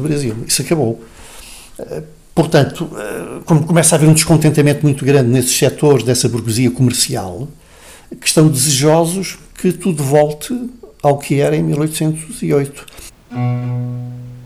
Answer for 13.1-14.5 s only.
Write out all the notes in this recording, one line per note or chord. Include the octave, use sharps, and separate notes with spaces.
B2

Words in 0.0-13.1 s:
Brasil. Isso acabou. Portanto, eh, como começa a haver um descontentamento muito grande nesses setores dessa burguesia comercial, que estão desejosos que tudo volte ao que era em 1808.